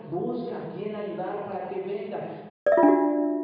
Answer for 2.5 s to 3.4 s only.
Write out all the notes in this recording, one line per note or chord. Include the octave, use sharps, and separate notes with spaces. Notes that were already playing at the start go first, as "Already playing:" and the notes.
D5
E5
F4
D4
F#4